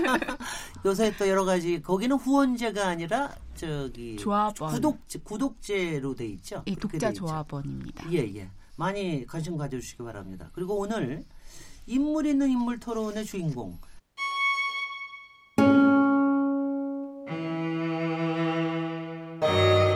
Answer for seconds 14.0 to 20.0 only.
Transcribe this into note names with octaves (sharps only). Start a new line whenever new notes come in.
C#6
C#4
E3
G2 D#3 F#3 D#5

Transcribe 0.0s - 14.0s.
요새 또 여러 가지 거기는 후원제가 아니라 저기 조합원 구독제 구독제로 돼 있죠. 예, 독자 조합원입니다. 예, 예. 많이 관심 가져주시기 바랍니다. 그리고 오늘 인물 있는 인물 토론의 주인공